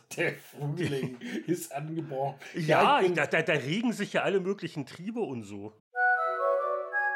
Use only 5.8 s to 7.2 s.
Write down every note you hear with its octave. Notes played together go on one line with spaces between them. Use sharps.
B4 F#5 F#6
E5 E6
F#4
C#5 C#6
F#4 D5 D6
F#4 G#5 G#6